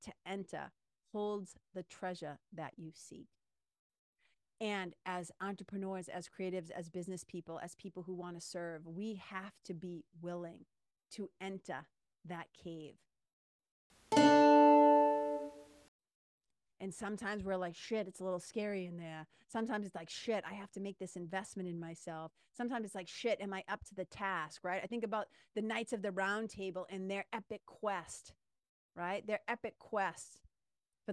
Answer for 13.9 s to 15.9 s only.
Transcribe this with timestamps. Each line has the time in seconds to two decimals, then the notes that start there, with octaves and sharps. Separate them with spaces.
14.12 D4 A4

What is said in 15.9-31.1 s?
And sometimes we're like, shit, it's a little scary in there. Sometimes it's like, shit, I have to make this investment in myself. Sometimes it's like, shit, am I up to the task? Right. I think about the Knights of the Round Table and their epic quest, right? Their epic quest for